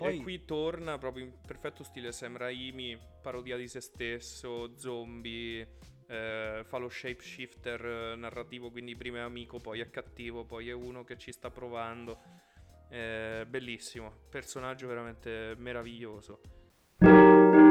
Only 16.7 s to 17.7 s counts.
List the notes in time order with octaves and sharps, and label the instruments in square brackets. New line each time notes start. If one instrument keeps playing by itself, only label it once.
[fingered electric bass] F#3 [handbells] D#4 G4 A#4
[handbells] D#4 G4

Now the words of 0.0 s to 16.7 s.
Poi... E qui torna proprio in perfetto stile Sam Raimi, parodia di se stesso, zombie, eh, fa lo shapeshifter eh, narrativo, quindi prima è amico, poi è cattivo, poi è uno che ci sta provando. Eh, bellissimo, personaggio veramente meraviglioso.